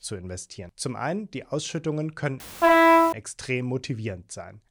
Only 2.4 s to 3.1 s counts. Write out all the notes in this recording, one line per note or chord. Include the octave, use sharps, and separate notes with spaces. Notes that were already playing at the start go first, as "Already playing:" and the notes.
E4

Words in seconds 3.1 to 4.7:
extrem motivierend sein.